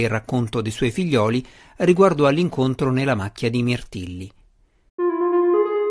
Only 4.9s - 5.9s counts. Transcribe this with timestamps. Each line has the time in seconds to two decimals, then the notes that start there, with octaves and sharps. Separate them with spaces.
4.98 F4
5.09 E4
5.21 F4
5.32 F4
5.43 F4
5.54 G#4
5.65 G#4